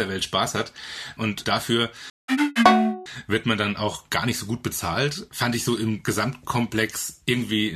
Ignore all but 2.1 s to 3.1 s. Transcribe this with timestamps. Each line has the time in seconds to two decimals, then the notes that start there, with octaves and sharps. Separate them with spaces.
2.29 C4
2.38 D4
2.56 A#3
2.66 A3 F#4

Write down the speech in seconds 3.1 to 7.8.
wird man dann auch gar nicht so gut bezahlt, fand ich so im Gesamtkomplex irgendwie